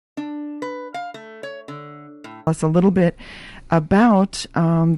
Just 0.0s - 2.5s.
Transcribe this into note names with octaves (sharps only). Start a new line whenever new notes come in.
D4
B4
F5
A3
C#5
D3
A2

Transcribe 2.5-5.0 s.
us a little bit about um,